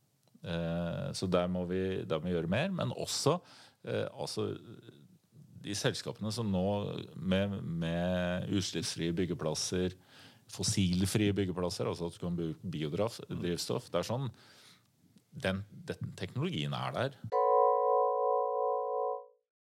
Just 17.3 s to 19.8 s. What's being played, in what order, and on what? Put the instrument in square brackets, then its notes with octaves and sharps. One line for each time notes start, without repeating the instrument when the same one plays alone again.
[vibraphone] A4 B4 C#5 F#5 B5 C6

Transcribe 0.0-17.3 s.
Uh, så der må, vi, der må, vi, gjøre mer. Men også uh, altså, de selskapene som nå med, med utslippsfrie byggeplasser, fossilfrie byggeplasser, altså at du kan bruke biodrivstoff det er sånn, den, den, teknologien er der.